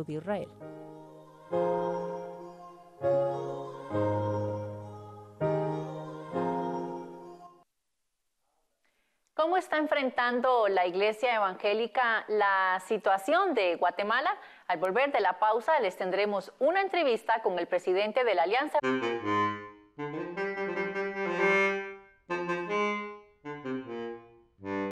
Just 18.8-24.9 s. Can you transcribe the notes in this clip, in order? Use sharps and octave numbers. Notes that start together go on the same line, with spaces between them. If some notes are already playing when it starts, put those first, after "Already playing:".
C3
A#2
G#2
D3
D#3
F3
G3
G3
F3
G3
G3
G3
F3
G3
F3
F3
G#3
D3
C3
A#2
G2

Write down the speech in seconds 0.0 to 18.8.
de Israel. ¿Cómo está enfrentando la Iglesia Evangélica la situación de Guatemala? Al volver de la pausa les tendremos una entrevista con el presidente de la Alianza